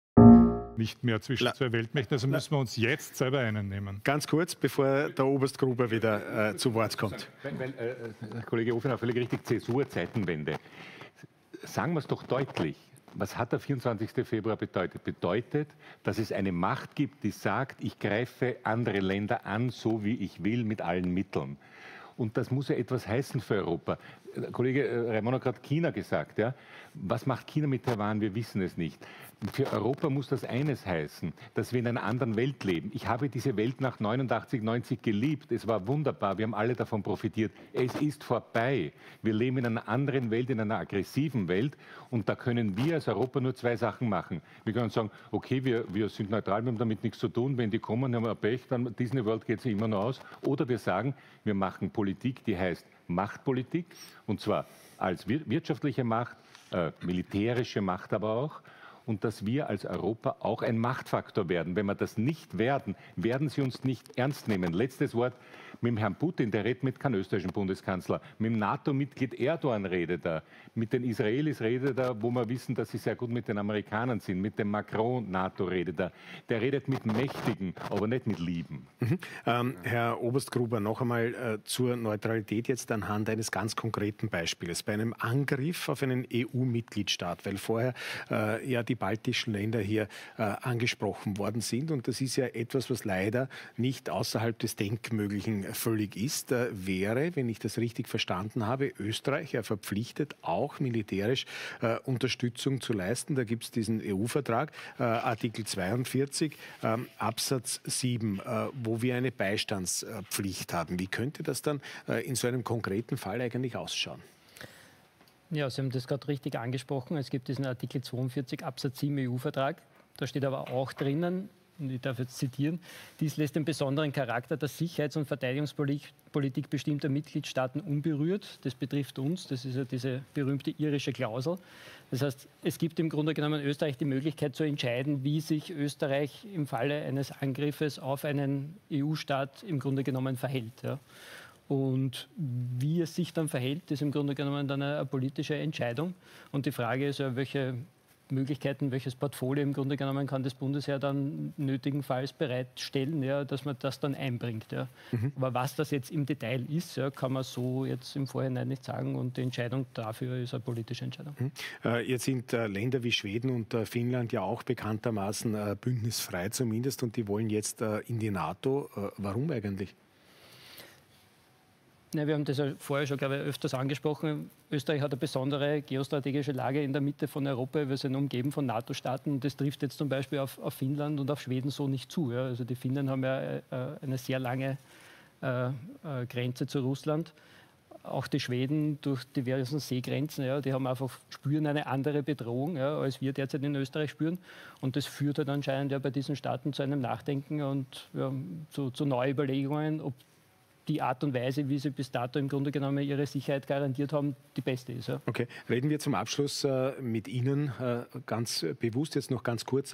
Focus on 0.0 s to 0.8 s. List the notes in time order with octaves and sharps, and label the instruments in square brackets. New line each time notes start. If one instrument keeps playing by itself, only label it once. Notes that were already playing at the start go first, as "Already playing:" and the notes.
[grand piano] A#1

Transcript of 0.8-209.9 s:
nicht mehr zwischen La zwei Weltmächten, also müssen wir uns jetzt selber einen nehmen. Ganz kurz, bevor der Oberst Gruber wieder äh, zu Wort kommt. Weil, weil äh, Kollege Ofener völlig richtig, Zäsur-Zeitenwende. Sagen wir es doch deutlich was hat der 24. Februar bedeutet? Bedeutet, dass es eine Macht gibt, die sagt, ich greife andere Länder an, so wie ich will, mit allen Mitteln. Und das muss ja etwas heißen für Europa. Kollege äh, Raimond hat gerade China gesagt. Ja? Was macht China mit Taiwan? Wir wissen es nicht. Für Europa muss das eines heißen, dass wir in einer anderen Welt leben. Ich habe diese Welt nach 89, 90 geliebt. Es war wunderbar. Wir haben alle davon profitiert. Es ist vorbei. Wir leben in einer anderen Welt, in einer aggressiven Welt. Und da können wir als Europa nur zwei Sachen machen. Wir können sagen, okay, wir, wir sind neutral, wir haben damit nichts zu tun. Wenn die kommen, haben wir Pech, dann Disney World geht sich immer noch aus. Oder wir sagen, wir machen Politik, die heißt Machtpolitik. Und zwar als wirtschaftliche Macht, äh, militärische Macht aber auch und dass wir als Europa auch ein Machtfaktor werden. Wenn wir das nicht werden, werden sie uns nicht ernst nehmen. Letztes Wort mit dem Herrn Putin, der redet mit keinem österreichischen Bundeskanzler. Mit dem NATO-Mitglied Erdogan redet er. Mit den Israelis redet er, wo wir wissen, dass sie sehr gut mit den Amerikanern sind. Mit dem Macron NATO redet er. Der redet mit Mächtigen, aber nicht mit Lieben. Mhm. Ähm, Herr Oberstgruber, noch einmal äh, zur Neutralität jetzt anhand eines ganz konkreten Beispiels. Bei einem Angriff auf einen EU-Mitgliedstaat, weil vorher äh, ja die baltischen Länder hier äh, angesprochen worden sind und das ist ja etwas, was leider nicht außerhalb des Denkmöglichen völlig ist, äh, wäre, wenn ich das richtig verstanden habe, Österreich ja verpflichtet, auch militärisch äh, Unterstützung zu leisten. Da gibt es diesen EU-Vertrag, äh, Artikel 42, ähm, Absatz 7, äh, wo wir eine Beistandspflicht haben. Wie könnte das dann äh, in so einem konkreten Fall eigentlich ausschauen? Ja, Sie haben das gerade richtig angesprochen. Es gibt diesen Artikel 42 Absatz 7 EU-Vertrag. Da steht aber auch drinnen, und ich darf jetzt zitieren, dies lässt den besonderen Charakter der Sicherheits- und Verteidigungspolitik bestimmter Mitgliedstaaten unberührt. Das betrifft uns, das ist ja diese berühmte irische Klausel. Das heißt, es gibt im Grunde genommen Österreich die Möglichkeit zu entscheiden, wie sich Österreich im Falle eines Angriffes auf einen EU-Staat im Grunde genommen verhält. Ja. Und wie es sich dann verhält, ist im Grunde genommen dann eine, eine politische Entscheidung. Und die Frage ist ja, welche Möglichkeiten, welches Portfolio im Grunde genommen kann das Bundesheer dann nötigenfalls bereitstellen, ja, dass man das dann einbringt. Ja. Mhm. Aber was das jetzt im Detail ist, ja, kann man so jetzt im Vorhinein nicht sagen und die Entscheidung dafür ist eine politische Entscheidung. Mhm. Äh, jetzt sind äh, Länder wie Schweden und äh, Finnland ja auch bekanntermaßen äh, bündnisfrei zumindest und die wollen jetzt äh, in die NATO. Äh, warum eigentlich? Ja, wir haben das ja vorher schon, glaube ich, öfters angesprochen. Österreich hat eine besondere geostrategische Lage in der Mitte von Europa. Wir sind umgeben von NATO-Staaten. Das trifft jetzt zum Beispiel auf, auf, Finnland und auf Schweden so nicht zu. Ja. Also die Finnen haben ja äh, eine sehr lange äh, äh, Grenze zu Russland. Auch die Schweden durch diversen Seegrenzen, ja, die haben einfach spüren eine andere Bedrohung, ja, als wir derzeit in Österreich spüren. Und das führt halt anscheinend ja bei diesen Staaten zu einem Nachdenken und ja, zu, zu Neuüberlegungen, ob die Art und Weise, wie sie bis dato im Grunde genommen ihre Sicherheit garantiert haben, die beste ist. Ja. Okay, reden wir zum Abschluss äh, mit Ihnen äh, ganz bewusst jetzt noch ganz kurz